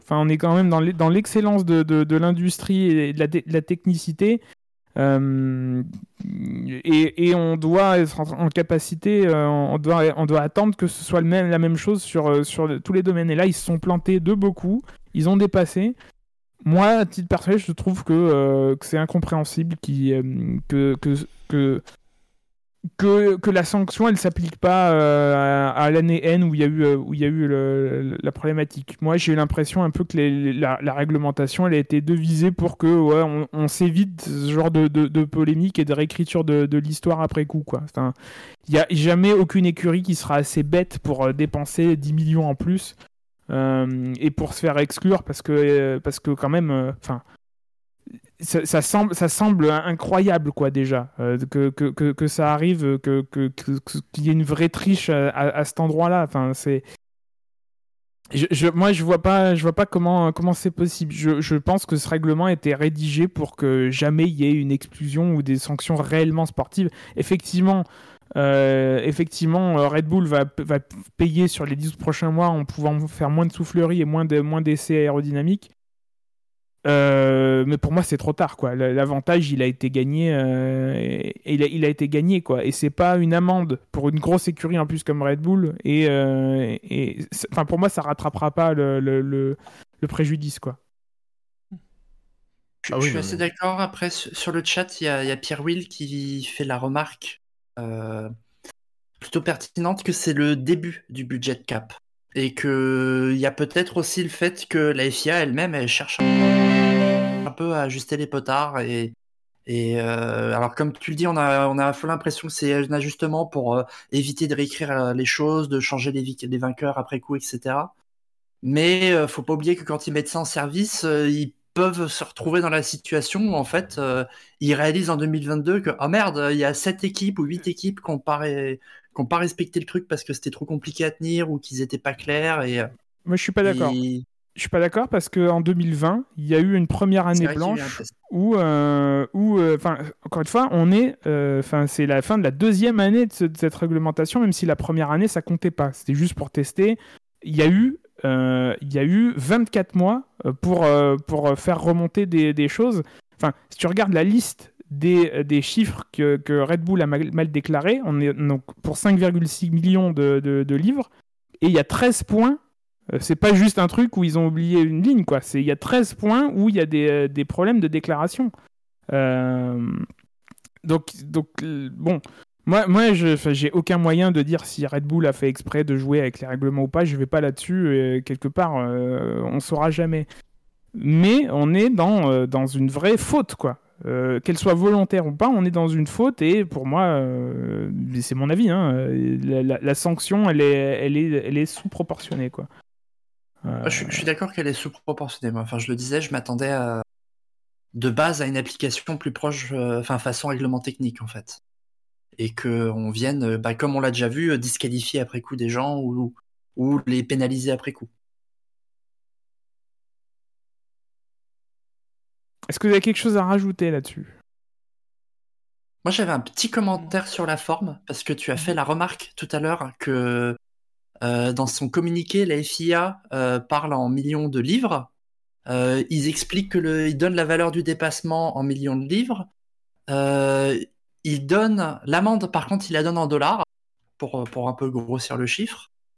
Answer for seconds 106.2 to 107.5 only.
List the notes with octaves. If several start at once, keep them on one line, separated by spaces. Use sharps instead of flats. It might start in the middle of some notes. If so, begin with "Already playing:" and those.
Already playing: C3 G3 C4
D5
E5
D5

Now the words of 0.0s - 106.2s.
Enfin, on est quand même dans l'e- dans l'excellence de, de, l'industrie et de la technicité. Euh, et, on doit être en, capacité, euh, on, doit, attendre que ce soit le même, la même chose sur, euh, sur tous les domaines. Et là, ils se sont plantés de beaucoup. Ils ont dépassé. Moi, à titre personnel, je trouve que, c'est incompréhensible que, que, que, que, la sanction elle s'applique pas euh, à, l'année N où il y a eu euh, où il y a eu la problématique. Moi j'ai eu l'impression un peu que la, réglementation elle a été devisée pour que on, s'évite ce genre de, polémique et de réécriture de, l'histoire après coup il y a jamais aucune écurie qui sera assez bête pour euh, dépenser 10 millions en plus et pour se faire exclure parce que parce que quand même enfin ça, semble, incroyable, quoi, déjà, euh, que, ça arrive, qu'il y ait une vraie triche à, cet endroit-là. Enfin, c'est. Moi, je vois pas, vois pas comment, c'est possible. Je, pense que ce règlement était rédigé pour que jamais il y ait une explosion ou des sanctions réellement sportives. Effectivement, euh, effectivement, euh, Red Bull va, payer sur les 10 prochains mois en pouvant faire moins de soufflerie et moins d'essais aérodynamiques. Euh, mais pour moi, c'est trop tard, quoi. L'avantage, il a été gagné, euh, il, a, il a été gagné, quoi. Et c'est pas une amende pour une grosse écurie en plus comme Red Bull. Et, euh, et c'est- enfin, pour moi, ça rattrapera pas le, le, le- le préjudice, quoi. Je, Ah je suis assez d'accord. Après, sur le chat, il y y a Pierre Will qui fait la remarque euh, plutôt pertinente que c'est le début du budget cap. Et que il y a peut-être aussi le fait que la FIA elle-même, elle cherche